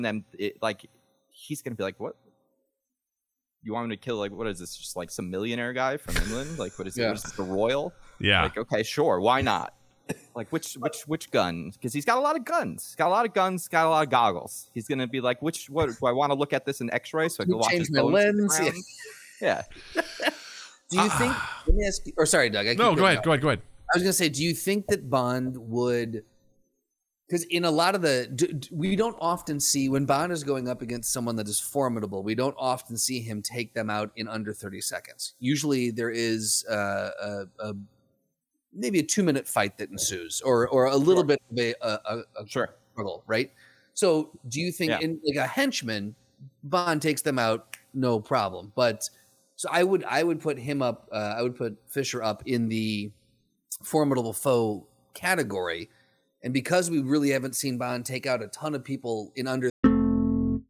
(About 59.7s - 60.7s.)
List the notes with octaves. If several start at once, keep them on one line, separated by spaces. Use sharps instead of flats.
F1 F2 A3 C4